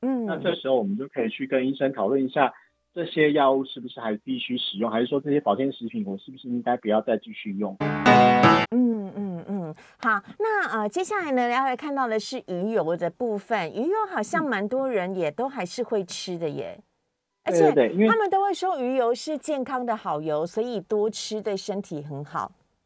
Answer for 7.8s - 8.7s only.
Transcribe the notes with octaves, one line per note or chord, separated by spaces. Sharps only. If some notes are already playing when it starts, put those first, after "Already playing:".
Already playing: D2 D3 G#3
B2 G#3 B3 F#4
A2 E3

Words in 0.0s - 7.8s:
嗯，那这时候我们就可以去跟医生讨论一下。这些药物是不是还必须使用，还是说这些保健食品我是不是应该不要再继续用？